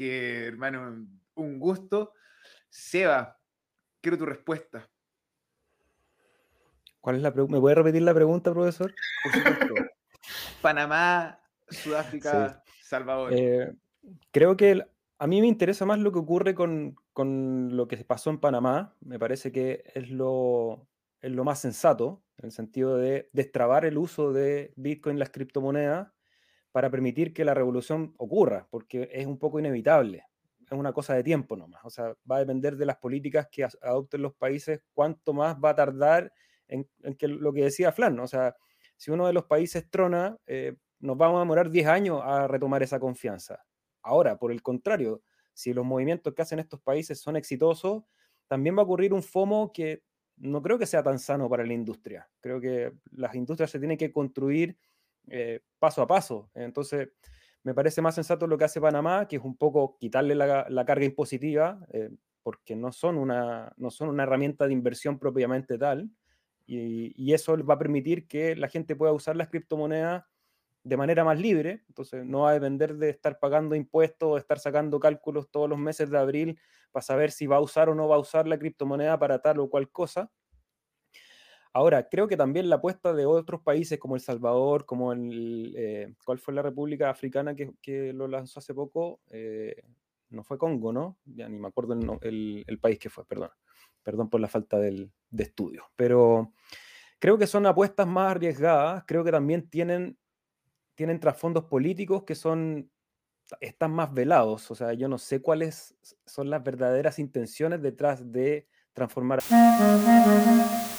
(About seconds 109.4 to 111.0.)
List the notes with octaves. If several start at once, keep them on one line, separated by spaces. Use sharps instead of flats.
A#3
G#3
A#3
G#3
A#3